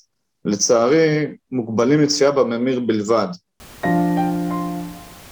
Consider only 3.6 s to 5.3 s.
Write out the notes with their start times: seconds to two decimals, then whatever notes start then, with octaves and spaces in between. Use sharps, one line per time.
3.83 F3 D4 F4 A#6
4.17 G5
4.51 C6